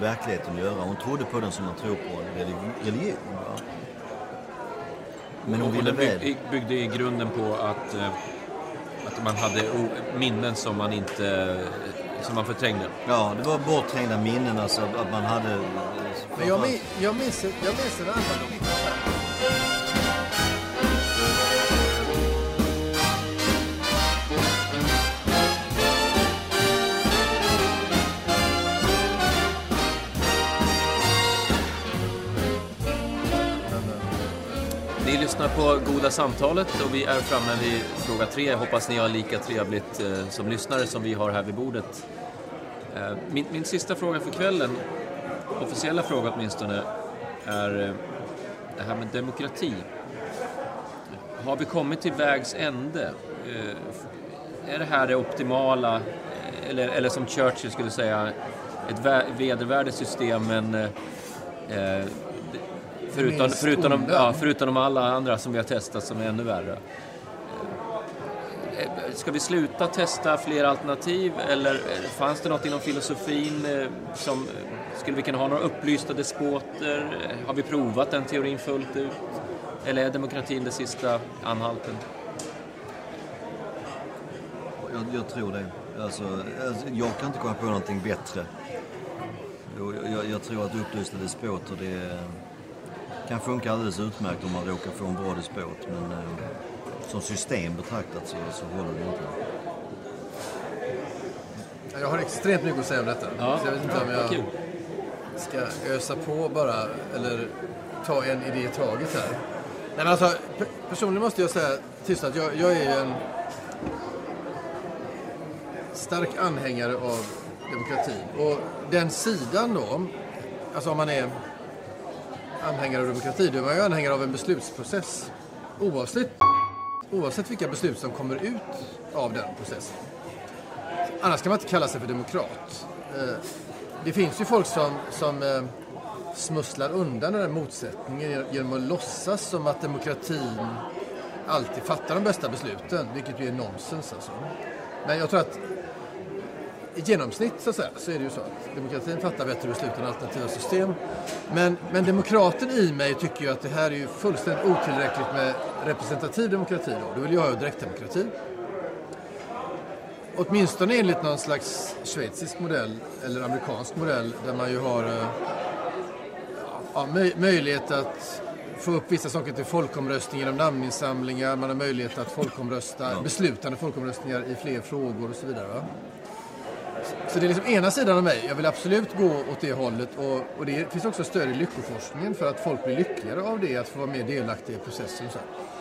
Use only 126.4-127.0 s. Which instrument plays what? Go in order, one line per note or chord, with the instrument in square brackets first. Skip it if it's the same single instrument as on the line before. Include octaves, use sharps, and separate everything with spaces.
[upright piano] C#6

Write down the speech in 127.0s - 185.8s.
oavsett vilka beslut som kommer ut av den processen. Annars kan man inte kalla sig för demokrat. Eh, det finns ju folk som, som eh, smusslar undan den här motsättningen genom att låtsas som att demokratin alltid fattar de bästa besluten, vilket ju är nonsens alltså. Men jag tror att i genomsnitt så, att säga, så är det ju så att demokratin fattar bättre beslut än alternativa system. Men, men demokraten i mig tycker ju att det här är ju fullständigt otillräckligt med representativ demokrati. Då, då vill jag ha direktdemokrati. Åtminstone enligt någon slags schweizisk modell eller amerikansk modell där man ju har eh, ja, möj- möjlighet att få upp vissa saker till folkomröstning genom namninsamlingar. Man har möjlighet att folkomrösta, beslutande folkomröstningar i fler frågor och så vidare. Va? Så det är liksom ena sidan av mig. Jag vill absolut gå åt det hållet och, och det finns också stöd i lyckoforskningen för att folk blir lyckligare av det, att få vara mer delaktiga i processen. Och så.